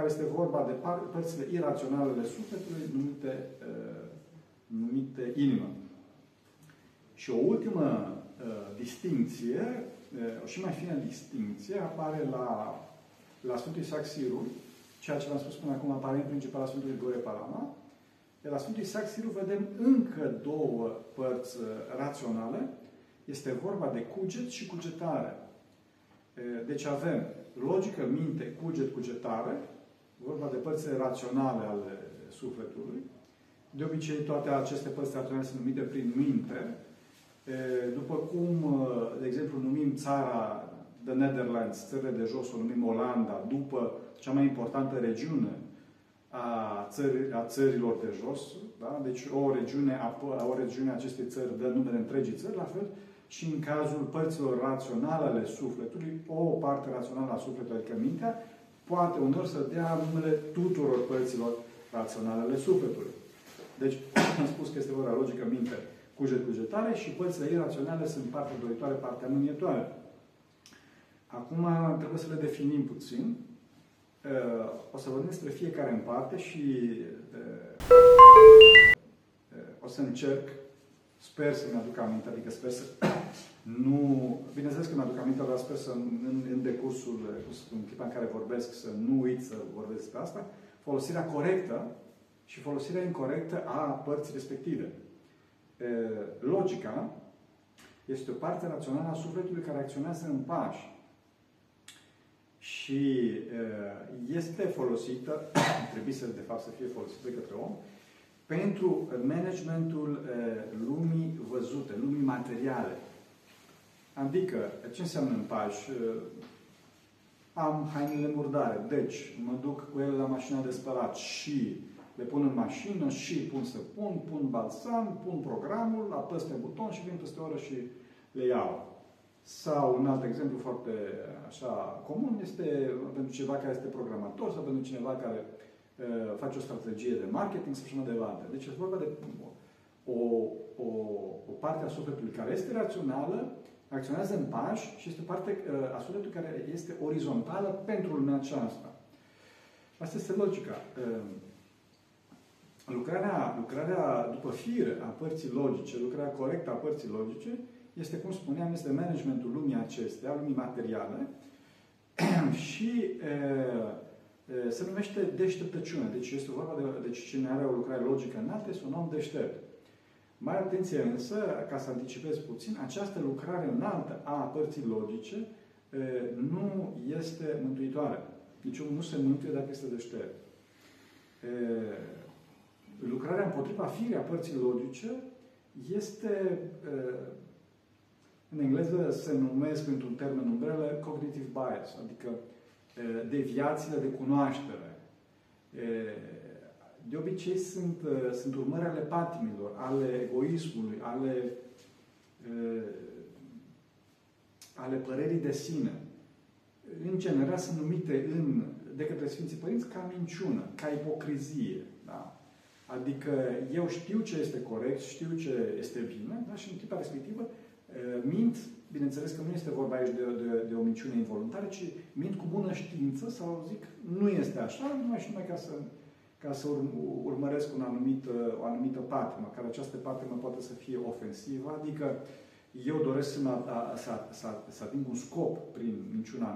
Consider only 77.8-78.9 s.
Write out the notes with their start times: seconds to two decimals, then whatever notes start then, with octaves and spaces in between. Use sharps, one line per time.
77.91 B4
78.19 C6
78.36 A4
78.61 F7
78.75 B6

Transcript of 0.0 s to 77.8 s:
este vorba de părțile iraționale ale sufletului, numite, uh, numite inimă. Și o ultimă uh, distinție, uh, o și mai fină distinție, apare la, la Sfântul Isaac Sirul, ceea ce v-am spus până acum apare în principal la Sfântul Grigore Palama, de la Sfântul Isaac Siru vedem încă două părți uh, raționale. Este vorba de cuget și cugetare. Deci avem logică, minte, cuget, cugetare, vorba de părțile raționale ale sufletului. De obicei, toate aceste părți raționale sunt numite prin minte. După cum, uh, de exemplu, numim țara de Netherlands, țările de jos, o numim Olanda, după cea mai importantă regiune a, țări, a țărilor de jos. Da? Deci o regiune, a, o regiune a acestei țări dă numele întregii țări, la fel și în cazul părților raționale ale sufletului, o parte rațională a sufletului, adică mintea, poate unor să dea numele tuturor părților raționale ale sufletului. Deci, am spus că este vorba logică minte, cuget, cugetare și părțile iraționale sunt partea doritoare, partea mânietoare. Acum trebuie să le definim puțin. O să vorbim despre fiecare în parte și